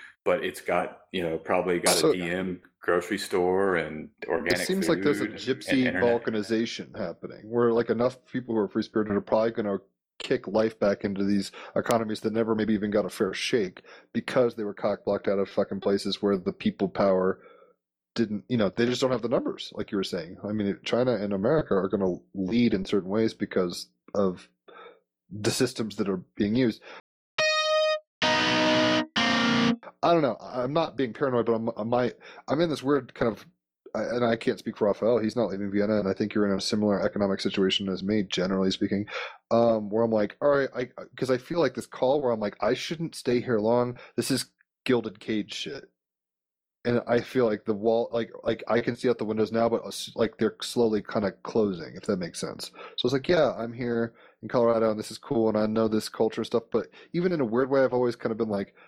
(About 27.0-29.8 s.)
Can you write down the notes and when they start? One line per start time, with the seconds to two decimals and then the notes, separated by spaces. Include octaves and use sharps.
27.40 D#5
28.23 B3 D#4
29.17 A#3 C4